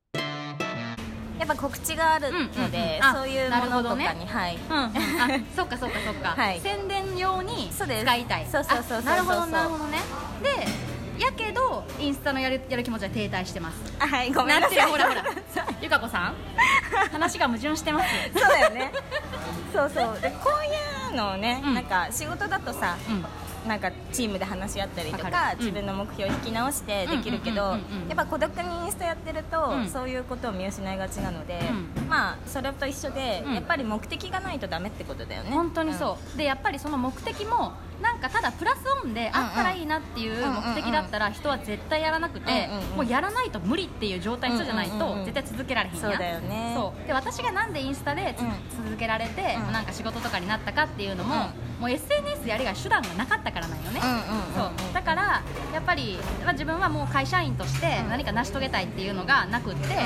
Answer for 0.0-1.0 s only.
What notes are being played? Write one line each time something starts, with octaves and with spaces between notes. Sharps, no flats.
D3 E5 C6
F#3 D#4 E5 A5
A#2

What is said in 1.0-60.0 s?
やっぱ告知があるので、うんうんうん。あそういうものとかに、ね。はい。うんうん、あそっかそっかそっか、 はい。宣伝用に使いたい。そうそうそうそうあなるほどなるほどね。でやけどインスタのやるやる気持ちは停滞してます。あはいごめんなさい。ほらほら。ゆかこさん？話が矛盾してます。そうだよね。そうそう。でこういうのをね、うん。なんか仕事だとさうんなんかチームで話し合ったりとかうん。自分の目標を引き直してできるけどやっぱ孤独にインスタやってると、うんそういうことを見失いがちなので、うまあそれと一緒で、うん。やっぱり目的がないとダメってことだよね。本当にそう、でやっぱりその目的もなんかただプラスオンであったらいいなっていう目的だったら人は絶対やらなくて、もうやらないと無理っていう状態の人じゃないと絶対続けられへんやん。そうだよね。そう。で私がなんでインスタで続けられて、うん。なんか仕事とかになったかっていうのも、もう SNS やりが手段がなかったからなんよね、そう。だからやっぱり、まあ、自分はもう会社員として何か成し遂げたいっていうのがなくって、